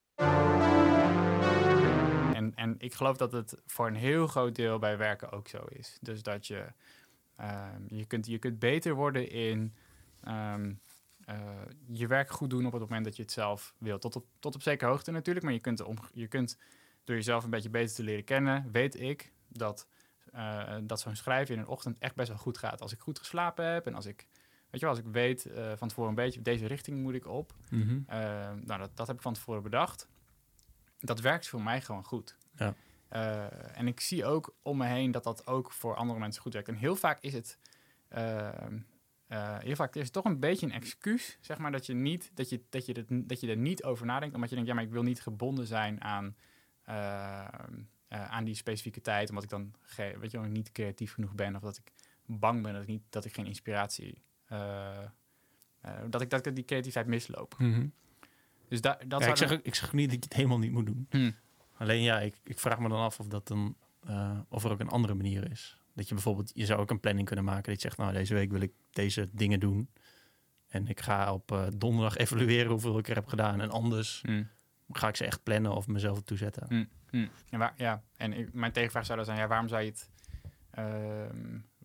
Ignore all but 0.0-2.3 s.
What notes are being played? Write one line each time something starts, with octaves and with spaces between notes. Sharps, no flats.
F#2 D3 F3 D4
E4
G2 D3 F3
F#4
E2 C3 D#3